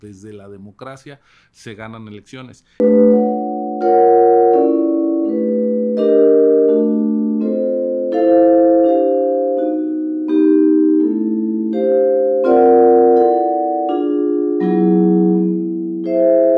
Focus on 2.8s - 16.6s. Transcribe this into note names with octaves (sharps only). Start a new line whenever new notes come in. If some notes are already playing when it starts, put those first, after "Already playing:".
Already playing: A3 D4 G4 B4
D4 F4 A4 C#5 F#5
F4 A#4 C#5 F#5
C#4 E4 A4 D5
A3 D4 G4 B4
D4 G4 A#4 D#5
A3 D4 F#4
C4 F4 A4 C5 D#5
E4 A4 C5 F5
D4 G4 C5 F5
B3 D#4 F#4
B3 D#4 G4
A3 C#4 E4 A4
D4 G4 C5 F5
C4 F4 A#4 D5 F#5
E4 A4 D5 F#5
D4 F4 G#4
F#3 B3 E4 G#4
G#3 B3 E4
E4 G#4 C5 E5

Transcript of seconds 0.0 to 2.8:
Desde la democracia se ganan elecciones.